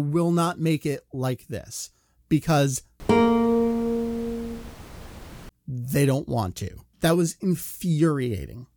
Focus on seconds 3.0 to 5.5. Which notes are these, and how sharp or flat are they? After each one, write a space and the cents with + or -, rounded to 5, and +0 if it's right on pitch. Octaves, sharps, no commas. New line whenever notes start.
A#3 -10 A#4 +0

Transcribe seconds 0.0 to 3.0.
will not make it like this because